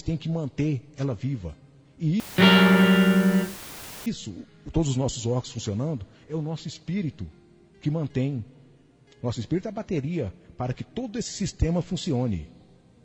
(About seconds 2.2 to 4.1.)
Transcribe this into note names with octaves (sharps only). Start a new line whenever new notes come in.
F#3 G3 A#4